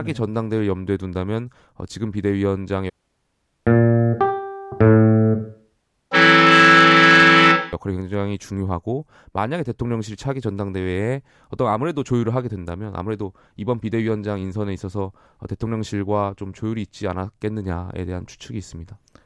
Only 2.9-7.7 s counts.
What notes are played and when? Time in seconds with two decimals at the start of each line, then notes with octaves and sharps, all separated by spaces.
3.67 A#2
4.21 G4
4.80 A2
6.13 E3 F#3 C4 E4 A4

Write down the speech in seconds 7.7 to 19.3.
역할이 굉장히 중요하고 만약에 대통령실 차기 전당대회에 어떤 아무래도 조율을 하게 된다면 아무래도 이번 비대위원장 인선에 있어서 어, 대통령실과 좀 조율이 있지 않았겠느냐에 대한 추측이 있습니다.